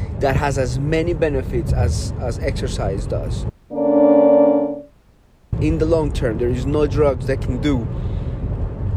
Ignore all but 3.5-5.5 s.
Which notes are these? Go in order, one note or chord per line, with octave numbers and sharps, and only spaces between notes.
D3 A#3 C#4 D4 D5